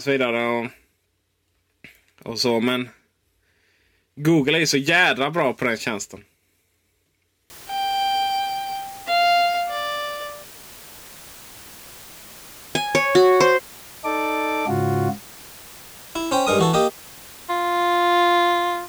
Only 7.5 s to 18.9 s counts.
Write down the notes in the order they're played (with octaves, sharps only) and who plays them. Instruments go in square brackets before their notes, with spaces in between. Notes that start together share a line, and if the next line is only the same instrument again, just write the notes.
[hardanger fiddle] G5
F5
D5
[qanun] G#5
C#5
F#4
C5
[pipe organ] D#4 A4 D5 D6
G#2 C#3 F4 F#4
[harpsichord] E4
C#4 C5 G5
G2 G#3 A#4 D#6
E3 F#4 A4
A#3 G4 D#5
[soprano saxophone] F4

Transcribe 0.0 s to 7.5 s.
så vidare. Och, och så, men Google är ju så jädra bra på den tjänsten.